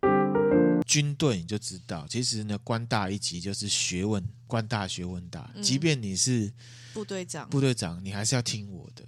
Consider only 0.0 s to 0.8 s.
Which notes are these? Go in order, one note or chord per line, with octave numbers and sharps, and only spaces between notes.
D3 G3 C4 G4
A#4
D3 F3 A#3 D4 C5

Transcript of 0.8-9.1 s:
军队你就知道，其实呢，官大一级就是学问，官大学问大。即便你是部队长，部队长，你还是要听我的。